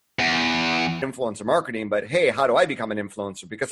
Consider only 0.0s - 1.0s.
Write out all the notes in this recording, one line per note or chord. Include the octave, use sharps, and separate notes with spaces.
E2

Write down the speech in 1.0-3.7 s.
influencer marketing, but hey, how do I become an influencer? Because